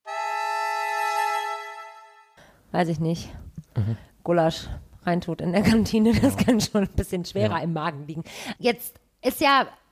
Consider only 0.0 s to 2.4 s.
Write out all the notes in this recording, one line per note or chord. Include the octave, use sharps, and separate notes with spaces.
G#4 E5 A5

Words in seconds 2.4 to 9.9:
weiß ich nicht, mhm. Gulasch reintut in der Kantine. Das ja. kann schon ein bisschen schwerer ja. im Magen liegen. Jetzt ist ja